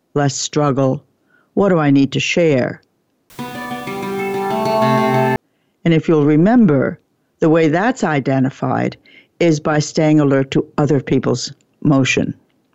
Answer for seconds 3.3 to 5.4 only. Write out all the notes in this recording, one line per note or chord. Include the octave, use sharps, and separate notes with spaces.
B3
D5
B3
G3
G3
A4
G3
A3
A3
C3
C3
A4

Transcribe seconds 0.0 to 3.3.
less struggle? What do I need to share?